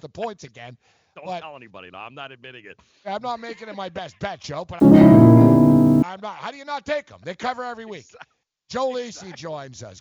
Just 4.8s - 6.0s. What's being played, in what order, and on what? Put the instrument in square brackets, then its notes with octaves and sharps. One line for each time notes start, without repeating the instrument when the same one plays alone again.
[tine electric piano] C#3 F3 G#3 [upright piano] C#4
[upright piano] D#4
E4
[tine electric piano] A#2 G3 A#3
D3 G3 B3 D#4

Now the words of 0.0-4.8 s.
the points again. Don't But tell anybody. No, I'm not admitting it. I'm not making it my best bet, Joe. But